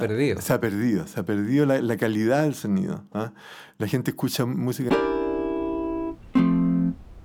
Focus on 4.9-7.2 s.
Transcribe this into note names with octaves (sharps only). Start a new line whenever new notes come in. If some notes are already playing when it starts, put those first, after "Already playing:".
C#4 D4 E4 G4 A#4 D5
F3 A3 C4